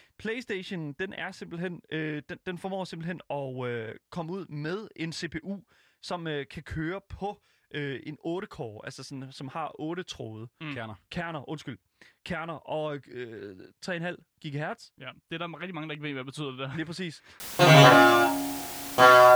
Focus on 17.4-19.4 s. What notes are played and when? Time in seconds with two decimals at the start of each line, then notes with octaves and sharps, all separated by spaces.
17.59 F3
17.67 D#3
17.74 C#3
17.82 B2
17.89 A#2
18.98 B2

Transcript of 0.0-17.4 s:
PlayStation, den er simpelthen, øh, den, den formår simpelthen at øh, komme ud med en CPU, som øh, kan køre på øh, en 8-core, altså sådan, som har 8 tråde. Mm. Kerner. Kerner, undskyld. Kerner og øh, 3,5 gigahertz. Ja, det er der rigtig mange, der ikke ved, hvad betyder det der. Lige præcis.